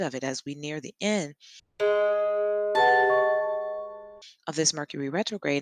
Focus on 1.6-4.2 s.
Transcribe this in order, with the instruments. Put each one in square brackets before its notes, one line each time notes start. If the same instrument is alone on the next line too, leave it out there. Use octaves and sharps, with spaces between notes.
[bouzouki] G#3
[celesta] G4 B4 F#5 [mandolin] A5
[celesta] D#5 C#6